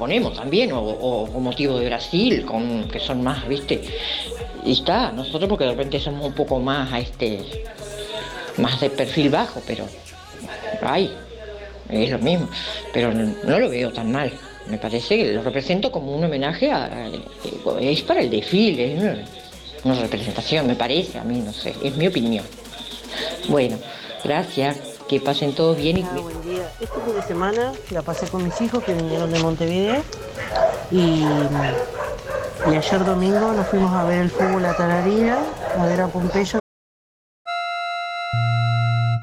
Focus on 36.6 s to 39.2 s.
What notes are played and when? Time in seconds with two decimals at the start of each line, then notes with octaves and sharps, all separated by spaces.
37.47 F5 E6
38.33 A#2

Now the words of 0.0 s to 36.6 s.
ponemos también, o, o motivo de Brasil, con, que son más, ¿viste? Y está, nosotros porque de repente somos un poco más a este más de perfil bajo, pero ay, es lo mismo. Pero no, no lo veo tan mal. Me parece que lo represento como un homenaje a, a- es para el desfile, es una, una representación, me parece, a mí no sé, es mi opinión. Bueno, gracias, que pasen todos bien y Hola, buen día. Este fin de semana la pasé con mis hijos que vinieron de Montevideo y, y ayer domingo nos fuimos a ver el fútbol a Tararira, a ver a Pompeyo